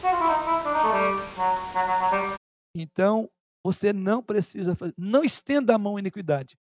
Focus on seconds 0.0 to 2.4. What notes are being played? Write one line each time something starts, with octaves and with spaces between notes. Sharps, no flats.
F#4
F4
E4
D#4
E4
D4
D#4
A3
G3
F#3
F#3
F#3
F#3
G3